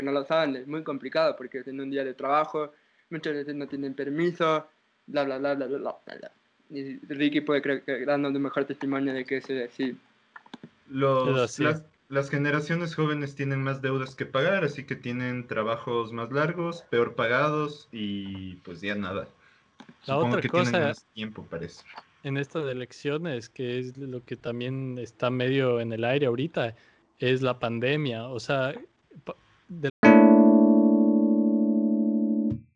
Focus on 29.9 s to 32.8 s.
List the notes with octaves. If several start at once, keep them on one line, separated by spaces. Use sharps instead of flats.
A3 A#3 D4 E4 C#5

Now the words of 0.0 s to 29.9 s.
no lo saben, es muy complicado, porque es en un día de trabajo, muchas veces no tienen permiso, bla, bla, bla, bla, bla, bla. Y Ricky puede darnos un mejor testimonio de que eso es. Los, las, las generaciones jóvenes tienen más deudas que pagar, así que tienen trabajos más largos, peor pagados y pues ya nada. La otra que cosa tienen más tiempo para eso. en estas elecciones, que es lo que también está medio en el aire ahorita, es la pandemia. O sea, de